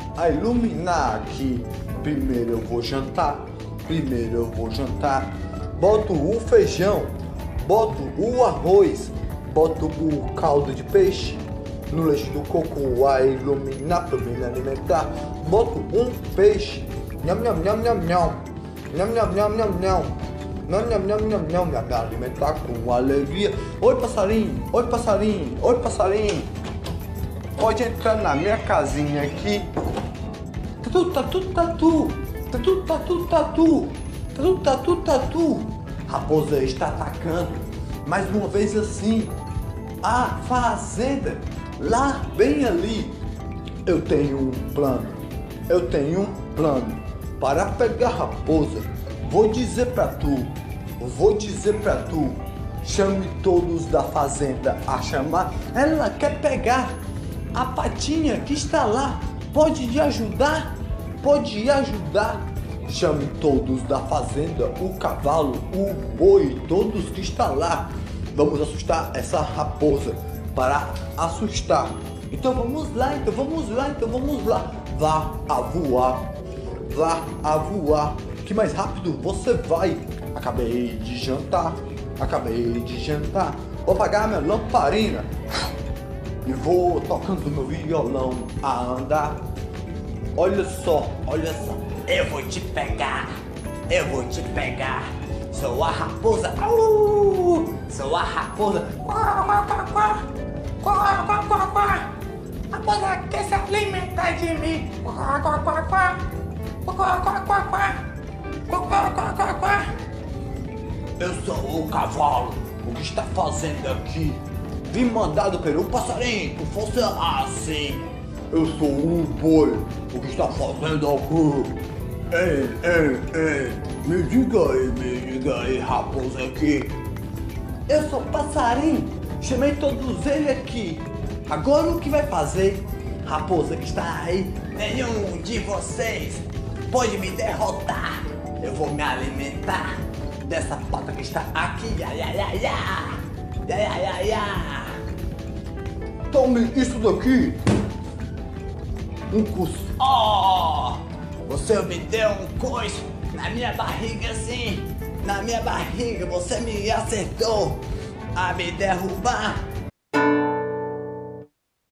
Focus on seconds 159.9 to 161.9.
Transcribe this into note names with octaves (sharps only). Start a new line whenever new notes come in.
F#2 B2 D4 A4